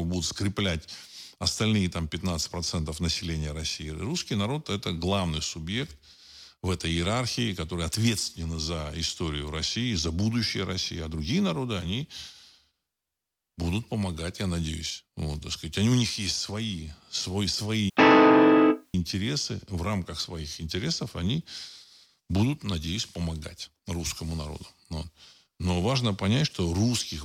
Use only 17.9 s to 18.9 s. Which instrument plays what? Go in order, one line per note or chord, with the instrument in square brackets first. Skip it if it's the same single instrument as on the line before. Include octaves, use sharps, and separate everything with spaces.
[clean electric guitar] C4 D#4 E4 G#4 A4 B4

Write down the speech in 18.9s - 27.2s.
интересы. В рамках своих интересов они будут, надеюсь, помогать русскому народу. Вот. Но важно понять, что русских